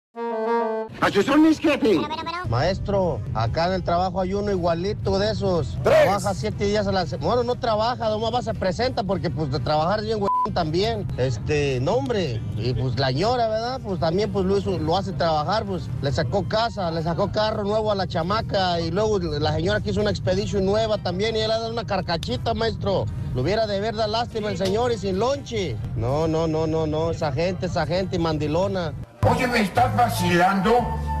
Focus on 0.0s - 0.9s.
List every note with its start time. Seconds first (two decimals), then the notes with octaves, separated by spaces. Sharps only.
0.16 A#3
0.30 A3
0.45 A#3
0.59 A3